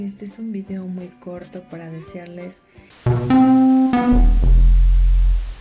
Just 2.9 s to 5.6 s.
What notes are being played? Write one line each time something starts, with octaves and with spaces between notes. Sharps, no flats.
B2
C4
B3
E1
F1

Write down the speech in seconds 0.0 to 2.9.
este es un video muy corto para desearles